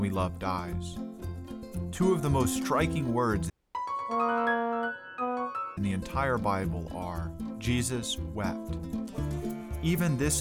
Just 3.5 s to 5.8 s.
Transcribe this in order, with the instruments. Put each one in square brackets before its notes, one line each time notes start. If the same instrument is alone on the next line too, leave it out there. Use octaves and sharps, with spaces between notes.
[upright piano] B5
C#6
C#6
[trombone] A#3 [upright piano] C#6
[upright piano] D#6
F#6
E6
G#6
E6
F#6
[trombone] B3 [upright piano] D#6
[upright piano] C#6
E6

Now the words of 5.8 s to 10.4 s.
in the entire Bible are Jesus wept. Even this